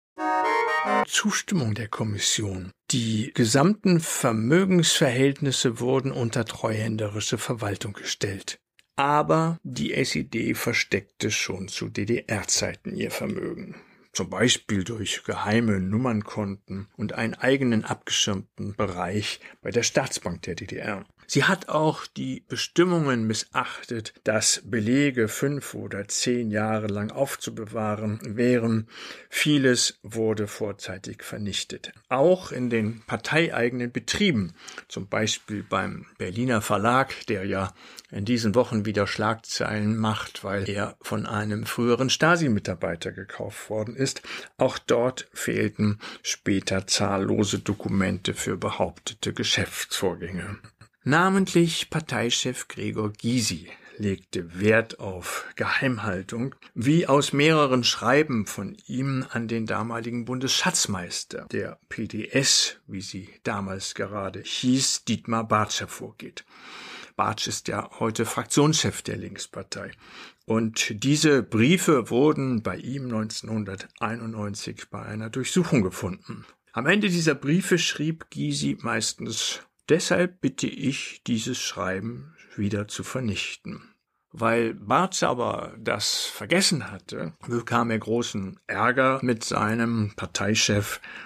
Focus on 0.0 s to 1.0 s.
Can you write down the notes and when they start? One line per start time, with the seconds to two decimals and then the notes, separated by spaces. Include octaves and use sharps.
0.18 D#4 F#4 C#5
0.44 A4 A#4 C6 C#6
0.67 D#5 G5 A#5 C#6
0.85 G#3 C4 A#4 C5 D5 F#5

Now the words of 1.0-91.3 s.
Zustimmung der Kommission. Die gesamten Vermögensverhältnisse wurden unter treuhänderische Verwaltung gestellt. Aber die SED versteckte schon zu DDR-Zeiten ihr Vermögen zum Beispiel durch geheime Nummernkonten und einen eigenen abgeschirmten Bereich bei der Staatsbank der DDR. Sie hat auch die Bestimmungen missachtet, dass Belege fünf oder zehn Jahre lang aufzubewahren wären. Vieles wurde vorzeitig vernichtet. Auch in den parteieigenen Betrieben, zum Beispiel beim Berliner Verlag, der ja in diesen Wochen wieder Schlagzeilen macht, weil er von einem früheren Stasi-Mitarbeiter gekauft worden ist. Auch dort fehlten später zahllose Dokumente für behauptete Geschäftsvorgänge. Namentlich Parteichef Gregor Gysi legte Wert auf Geheimhaltung, wie aus mehreren Schreiben von ihm an den damaligen Bundesschatzmeister der PDS, wie sie damals gerade hieß, Dietmar Bartsch hervorgeht. Bartsch ist ja heute Fraktionschef der Linkspartei. Und diese Briefe wurden bei ihm 1991 bei einer Durchsuchung gefunden. Am Ende dieser Briefe schrieb Gysi meistens, deshalb bitte ich, dieses Schreiben wieder zu vernichten. Weil Bartsch aber das vergessen hatte, bekam er großen Ärger mit seinem Parteichef